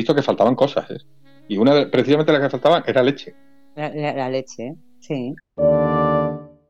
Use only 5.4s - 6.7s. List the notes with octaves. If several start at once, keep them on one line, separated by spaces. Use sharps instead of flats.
D#2 D3 D5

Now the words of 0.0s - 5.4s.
visto que faltaban cosas. ¿eh? Y una de, precisamente la que faltaban era leche. La, leche, sí.